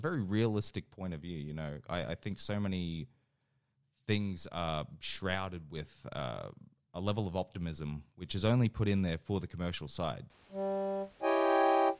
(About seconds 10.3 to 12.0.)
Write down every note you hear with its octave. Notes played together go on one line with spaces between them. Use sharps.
G3
E4 G4 C#5 D#5 G5 G#5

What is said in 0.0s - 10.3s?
very realistic point of view. You know, I, I think so many things are shrouded with uh, a level of optimism, which is only put in there for the commercial side.